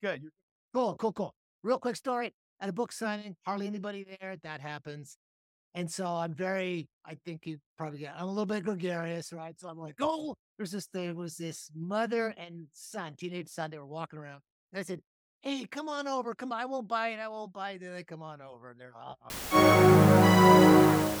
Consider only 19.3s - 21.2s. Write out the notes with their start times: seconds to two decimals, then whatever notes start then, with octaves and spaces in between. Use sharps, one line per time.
19.51 G#2 D#3 F#3 C#6
20.21 B5